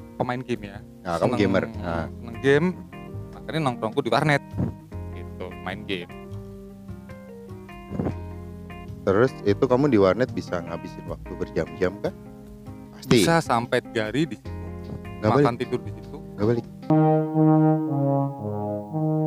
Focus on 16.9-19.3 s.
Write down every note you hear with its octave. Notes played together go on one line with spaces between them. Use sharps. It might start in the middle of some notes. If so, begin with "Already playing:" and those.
Already playing: D#3
D#3
C#3
G#2
D#3